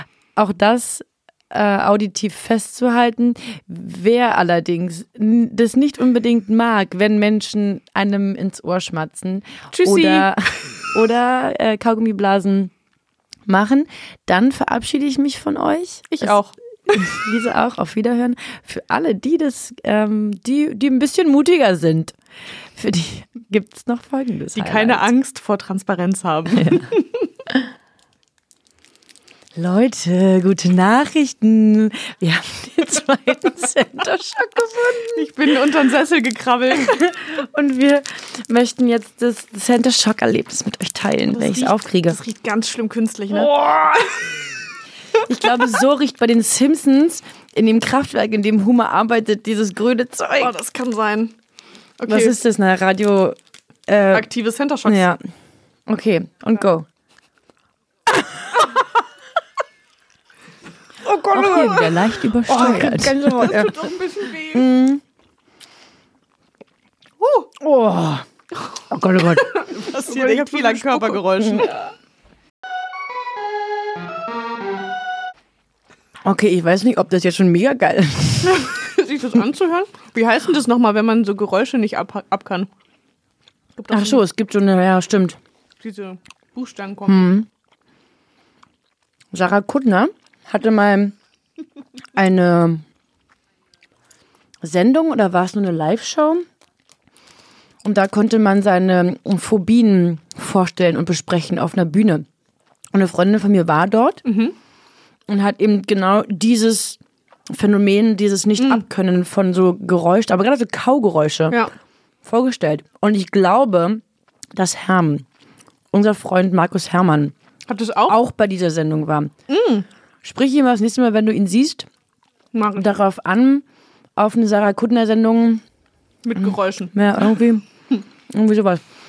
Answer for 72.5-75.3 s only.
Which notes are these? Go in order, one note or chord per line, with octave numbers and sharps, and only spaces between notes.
F#5
C#6
B4
G#4
F3
E5
A#3
G3
F#5